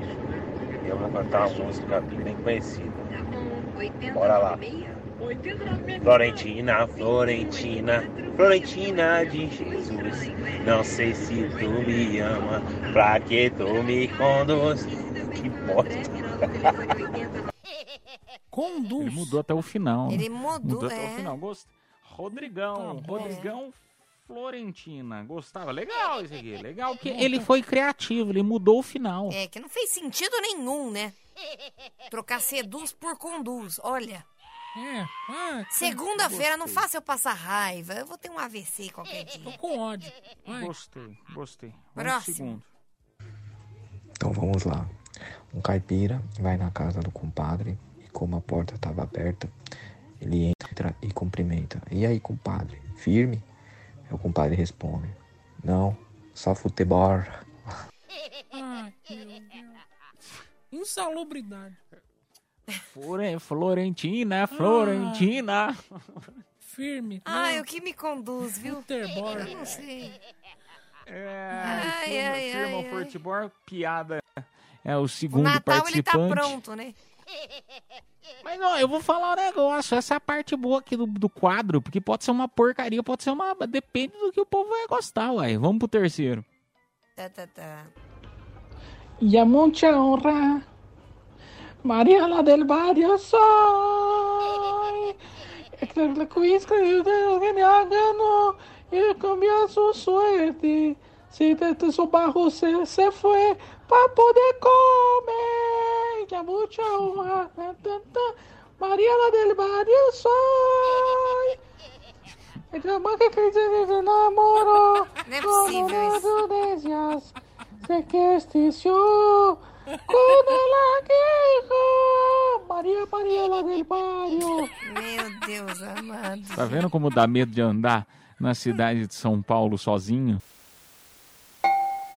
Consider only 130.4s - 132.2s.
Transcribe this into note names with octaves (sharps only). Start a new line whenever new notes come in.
G5